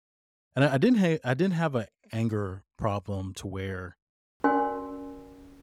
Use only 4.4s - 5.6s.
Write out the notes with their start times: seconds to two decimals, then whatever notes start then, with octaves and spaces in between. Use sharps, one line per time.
4.44 C#4 F#4 A#4 D5 G#5 C6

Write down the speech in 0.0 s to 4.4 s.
and I, didn't ha- I didn't have an anger problem to where